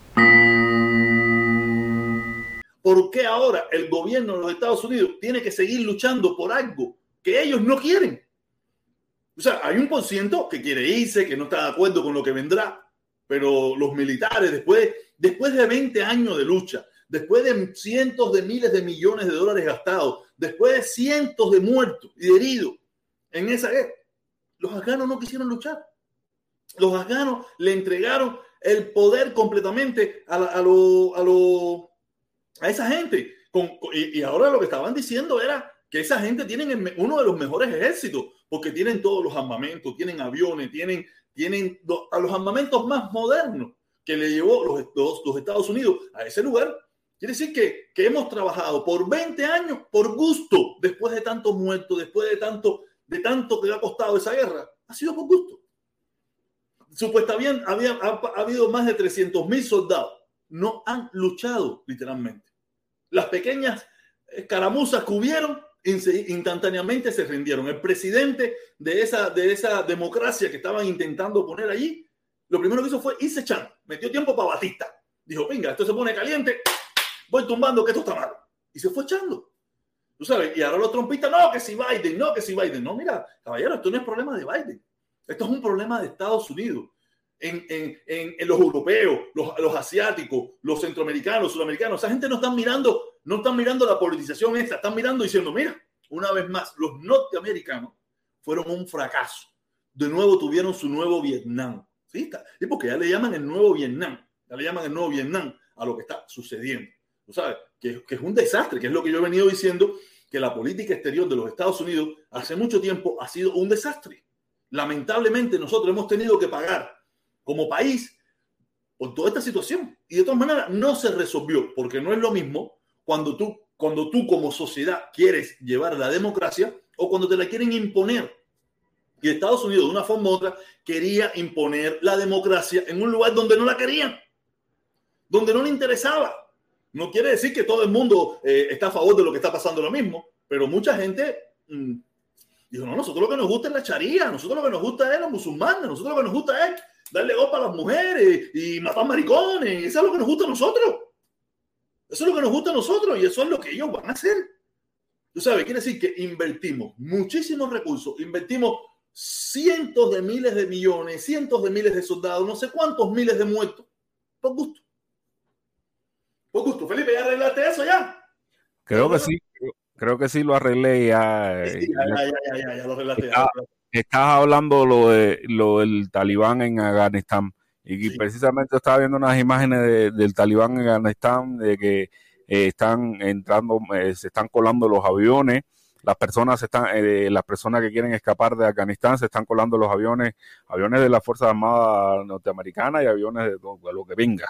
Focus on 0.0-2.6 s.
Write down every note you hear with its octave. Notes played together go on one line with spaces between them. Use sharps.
A#2 D#6 A#6 B6